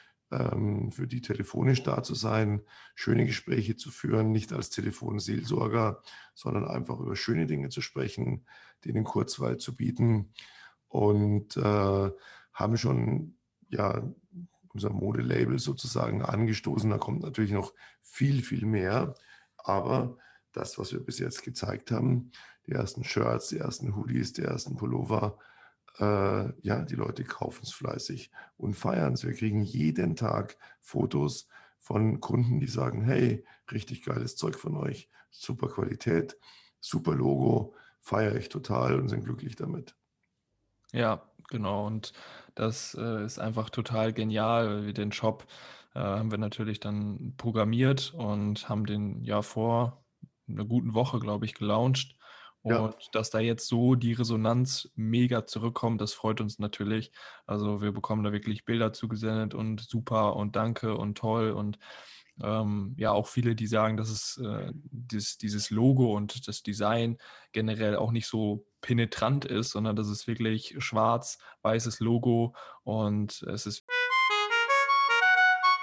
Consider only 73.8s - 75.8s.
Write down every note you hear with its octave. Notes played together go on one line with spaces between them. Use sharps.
B4
C6
G#4
A#4
C#5
C#6
A#4
F#5
F#5
C#6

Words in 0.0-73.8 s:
ähm, für die telefonisch da zu sein, schöne Gespräche zu führen, nicht als Telefonseelsorger, sondern einfach über schöne Dinge zu sprechen, denen Kurzweil zu bieten und äh, haben schon ja unser Modelabel sozusagen angestoßen. Da kommt natürlich noch viel, viel mehr, aber das, was wir bis jetzt gezeigt haben, die ersten Shirts, die ersten Hoodies, die ersten Pullover, äh, ja, die Leute kaufen es fleißig und feiern es. Wir kriegen jeden Tag Fotos von Kunden, die sagen, hey, richtig geiles Zeug von euch, super Qualität, super Logo, feiere ich total und sind glücklich damit. Ja, genau. Und das äh, ist einfach total genial, den Shop äh, haben wir natürlich dann programmiert und haben den ja vor einer guten Woche, glaube ich, gelauncht Und dass da jetzt so die Resonanz mega zurückkommt, das freut uns natürlich. Also wir bekommen da wirklich Bilder zugesendet und super und danke und toll und ähm, ja auch viele, die sagen, dass es äh, dieses, dieses Logo und das Design generell auch nicht so penetrant ist, sondern dass es wirklich schwarz-weißes Logo und es ist